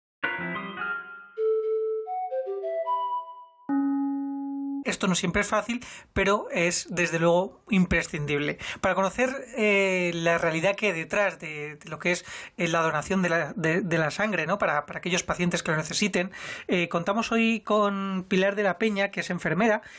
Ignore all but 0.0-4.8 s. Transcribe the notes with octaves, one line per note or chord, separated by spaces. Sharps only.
F4 A#4 B4 C#5
F3 C4 E4
G3 C6 D#6
F#4 G#4 F6
A4
A4
F#5
C5
G4
E5
B5
C#4